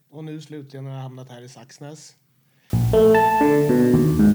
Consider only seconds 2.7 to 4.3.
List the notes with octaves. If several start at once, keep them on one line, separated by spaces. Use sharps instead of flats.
A#1
A3
A5
D3
B2
D#2
G#2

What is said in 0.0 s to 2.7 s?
Och nu slutligen har jag hamnat här i Saxnäs.